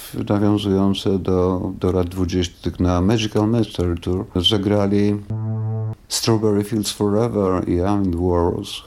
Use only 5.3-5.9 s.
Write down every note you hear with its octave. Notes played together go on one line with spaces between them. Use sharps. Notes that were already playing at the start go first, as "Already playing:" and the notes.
Already playing: A2